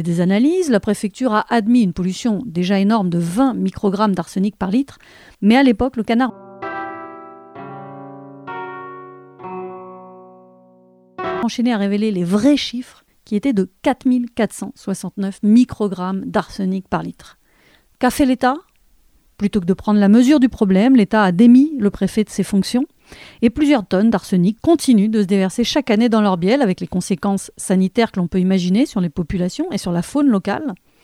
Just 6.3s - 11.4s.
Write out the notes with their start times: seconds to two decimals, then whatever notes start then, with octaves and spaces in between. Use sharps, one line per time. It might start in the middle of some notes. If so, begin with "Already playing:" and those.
Already playing: B2 G3
6.62 E4 G4
7.55 C#3 G3
8.47 F#4 A#4
9.39 B2 F#3
11.18 F#4
11.24 E3 G3 E4 G4